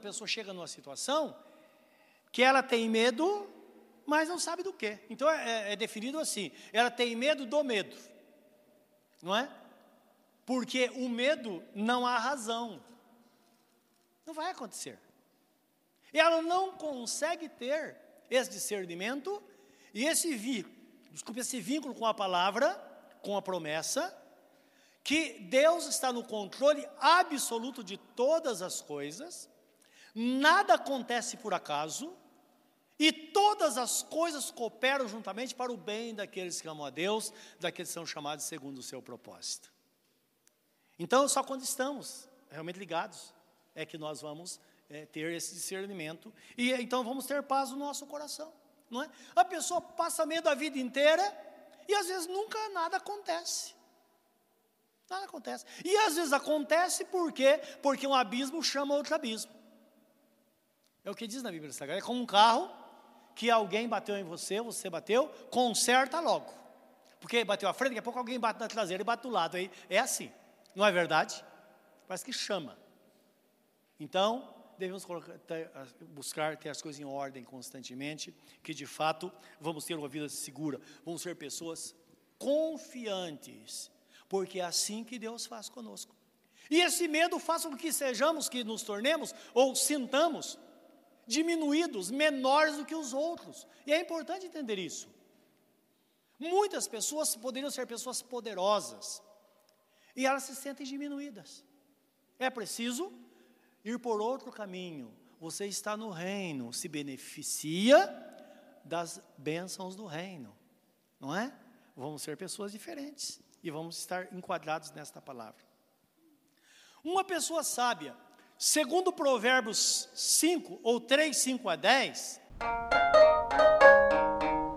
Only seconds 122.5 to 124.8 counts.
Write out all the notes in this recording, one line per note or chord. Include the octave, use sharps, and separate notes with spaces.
A#3
C#3 F5
D#5
A#3
C#3
D#5
G#3 C#5
D#3
D#3